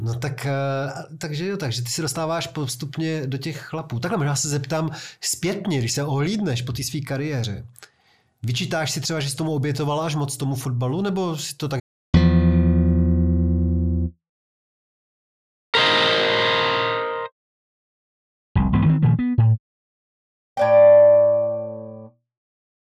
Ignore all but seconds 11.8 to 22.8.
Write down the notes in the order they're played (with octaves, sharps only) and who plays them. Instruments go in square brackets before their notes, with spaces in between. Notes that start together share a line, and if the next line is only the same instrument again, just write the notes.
[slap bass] E2 F3
[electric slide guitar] A#4 C5 D#5
[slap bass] F1 C2
B1 G#2 E3 B3
D#3 E3 C4
A#2 D#3 F3 A3
B3
A2
[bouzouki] A2 D5 G5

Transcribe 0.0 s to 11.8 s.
No tak, eh, takže jo, takže ty se dostáváš postupně do těch chlapů. Takhle možná se zeptám zpětně, když se ohlídneš po té své kariéře. Vyčítáš si třeba, že jsi tomu obětoval až moc tomu fotbalu, nebo si to tak